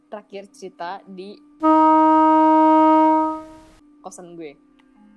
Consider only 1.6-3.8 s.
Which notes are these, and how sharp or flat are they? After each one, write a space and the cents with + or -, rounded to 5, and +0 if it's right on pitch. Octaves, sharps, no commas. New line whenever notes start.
D#4 +15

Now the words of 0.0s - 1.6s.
terakhir cerita di